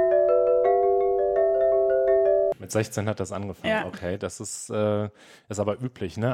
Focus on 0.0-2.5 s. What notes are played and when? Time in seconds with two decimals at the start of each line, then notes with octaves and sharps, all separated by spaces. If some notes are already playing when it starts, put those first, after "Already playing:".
Already playing: F#4 E5
0.11 D5
0.29 B4
0.47 B4
0.64 G4 F5
0.83 G4
1.01 G4
1.18 D5
1.36 G4 E5
1.54 C5
1.61 E5
1.72 G4
1.90 C5
2.07 G4 E5
2.25 D5